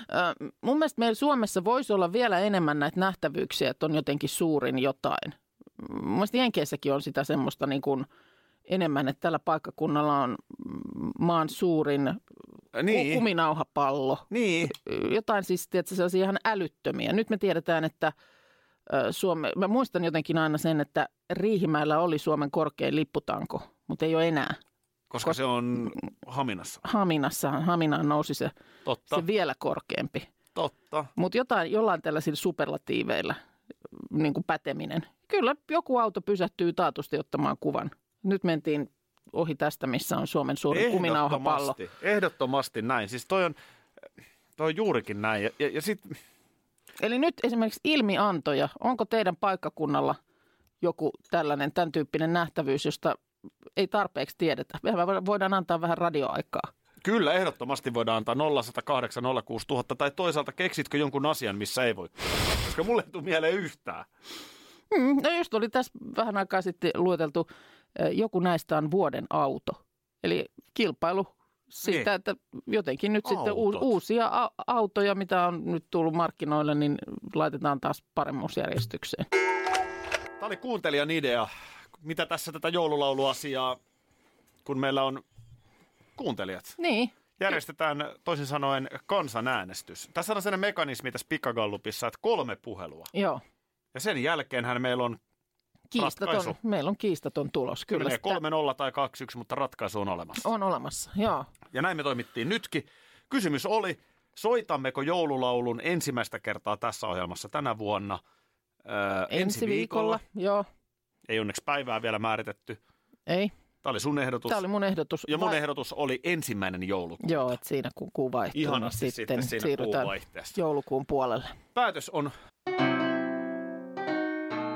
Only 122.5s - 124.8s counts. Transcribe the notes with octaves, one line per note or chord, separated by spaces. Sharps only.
F#4
C3 F#3 C4 E4
E4
G4
D#4 F#4
B2 A3 D#4